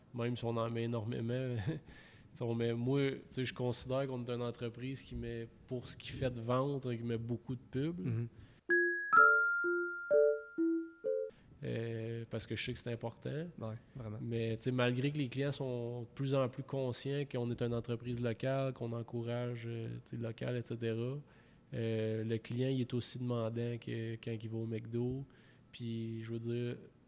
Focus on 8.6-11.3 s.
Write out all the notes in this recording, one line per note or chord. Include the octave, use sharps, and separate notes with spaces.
F4 G#6
E6
A4 D5 F6
F4
A4 D5
E4
A4 C5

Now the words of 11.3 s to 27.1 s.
Euh, parce que je sais que c'est important. Ouais, vraiment. Mais malgré que les clients sont de plus en plus conscients qu'on est une entreprise locale, qu'on encourage euh, local, etc., euh, le client il est aussi demandant que quand il va au McDo. Puis, je veux dire,